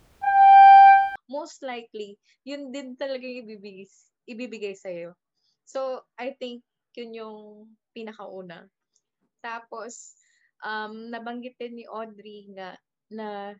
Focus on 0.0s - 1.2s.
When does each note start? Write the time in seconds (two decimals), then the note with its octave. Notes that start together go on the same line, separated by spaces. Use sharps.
0.25 G5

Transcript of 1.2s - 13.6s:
most likely, yun din talaga yung ibibigay, ibibigay sa'yo. So, I think yun yung pinakauna. Tapos, um, nabanggit din ni Audrey nga na